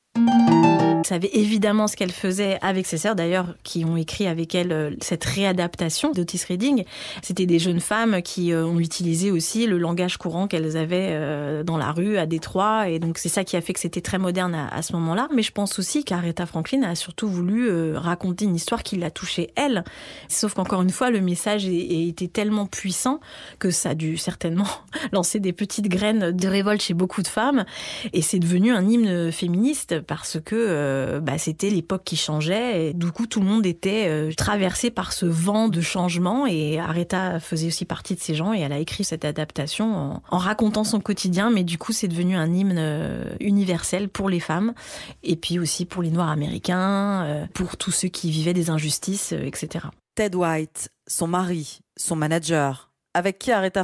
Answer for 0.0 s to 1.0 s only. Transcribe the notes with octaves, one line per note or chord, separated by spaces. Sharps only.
A#3
G5
A#3
G5
E3 A#5
G3 A5
E3 A#4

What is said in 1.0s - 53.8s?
savait évidemment ce qu'elle faisait avec ses sœurs d'ailleurs qui ont écrit avec elle cette réadaptation d'Otis Reading. C'était des jeunes femmes qui ont utilisé aussi le langage courant qu'elles avaient euh, dans la rue à Détroit. Et donc c'est ça qui a fait que c'était très moderne à, ce moment-là. Mais je pense aussi qu'Aretha Franklin a surtout voulu euh, raconter une histoire qui l'a touchée elle. Sauf qu'encore une fois, le message été tellement puissant que ça a dû certainement lancer des petites graines de révolte chez beaucoup de femmes. Et c'est devenu un hymne féministe parce que euh, bah, c'était l'époque qui changeait. Et du coup, tout le monde était traversé par ce vent de changement. Et Aretha faisait aussi partie de ces gens. Et elle a écrit cette adaptation en, en racontant son quotidien mais du coup, c'est devenu un hymne euh, universel pour les femmes et puis aussi pour les Noirs américains, euh, pour tous ceux qui vivaient des injustices, euh, etc. Ted White, son mari, son manager, avec qui Aretha